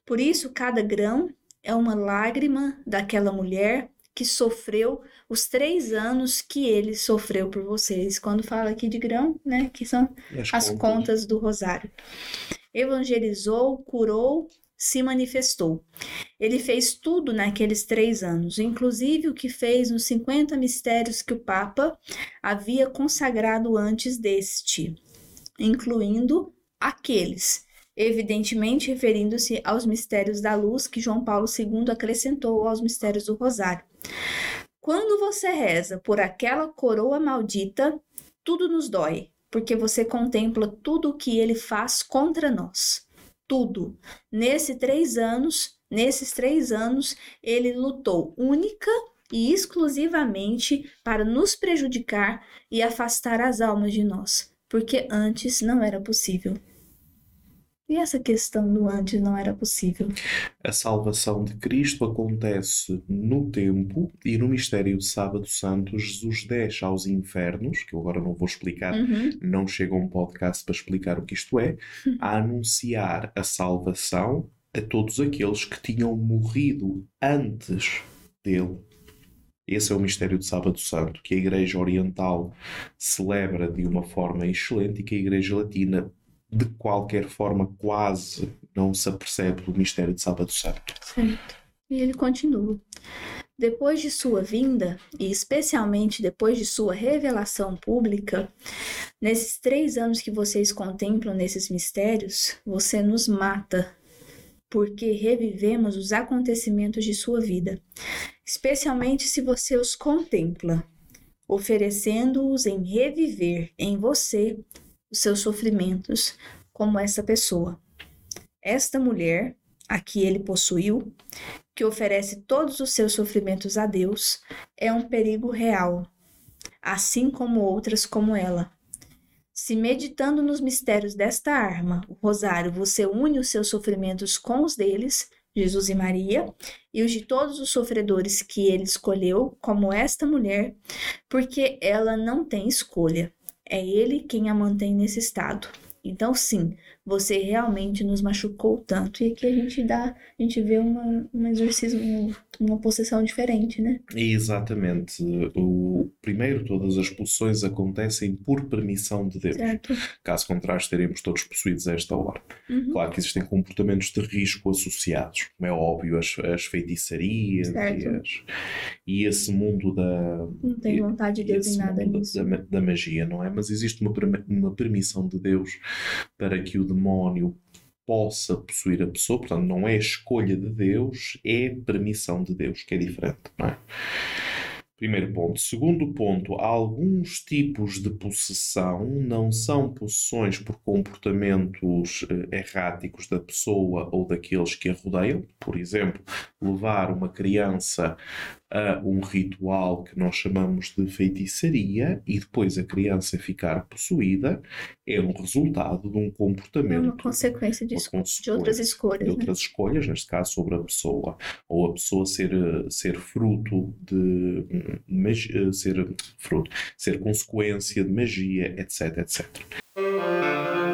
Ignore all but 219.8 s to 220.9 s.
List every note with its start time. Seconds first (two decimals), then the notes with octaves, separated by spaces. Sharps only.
219.97 G3
220.18 F3
220.42 D3
220.64 F3
220.74 F3